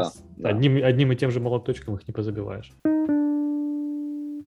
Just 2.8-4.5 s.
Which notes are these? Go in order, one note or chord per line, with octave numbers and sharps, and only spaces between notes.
D#4
D4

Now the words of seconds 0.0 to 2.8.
да, да. Одним, одним и тем же молоточком их не позабиваешь.